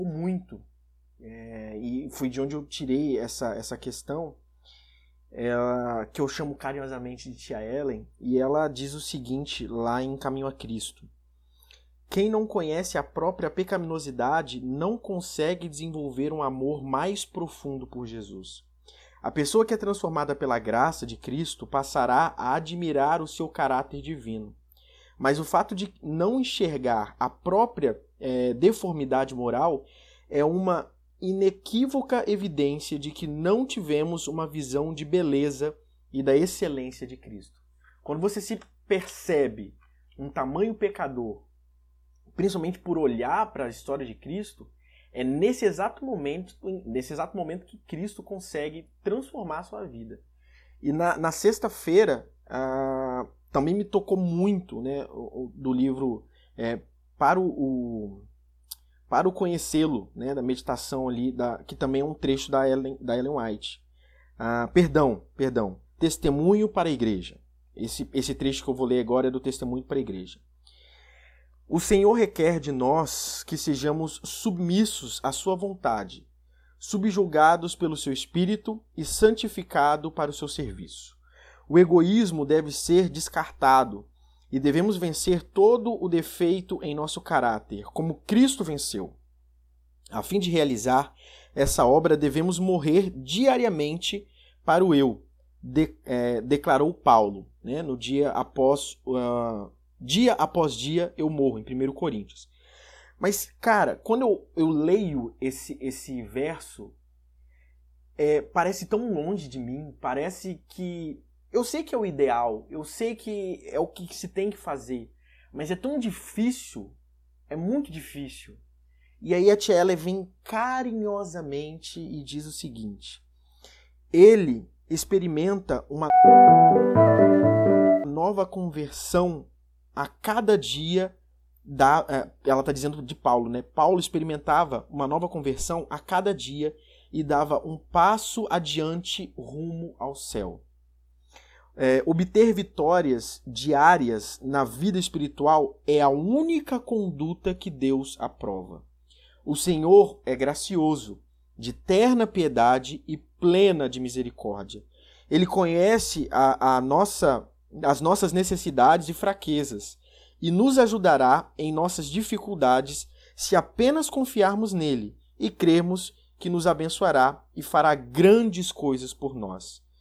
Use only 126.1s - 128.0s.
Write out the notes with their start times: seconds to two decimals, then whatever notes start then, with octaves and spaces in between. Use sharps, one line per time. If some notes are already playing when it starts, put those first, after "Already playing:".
Already playing: F#5
126.24 G3 B3
126.48 E3
126.71 G3 B3
126.95 A2 E5
127.07 D5
127.18 G3 D4 E5
127.31 D5
127.43 A2 E5
127.66 G3 D4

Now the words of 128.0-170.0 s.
nova conversão a cada dia é, ela está dizendo de Paulo, né? Paulo experimentava uma nova conversão a cada dia e dava um passo adiante rumo ao céu. É, obter vitórias diárias na vida espiritual é a única conduta que Deus aprova. O Senhor é gracioso, de terna piedade e plena de misericórdia. Ele conhece a, a nossa, as nossas necessidades e fraquezas e nos ajudará em nossas dificuldades se apenas confiarmos nele e crermos que nos abençoará e fará grandes coisas por nós.